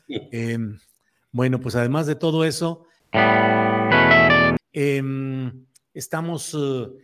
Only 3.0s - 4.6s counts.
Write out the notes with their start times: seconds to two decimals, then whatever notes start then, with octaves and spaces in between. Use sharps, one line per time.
3.14 A2 G3 B3
3.91 E2 B2 A3 C#4 B4
4.11 E5
4.30 D5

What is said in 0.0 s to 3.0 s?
Em, bueno, pues además de todo eso,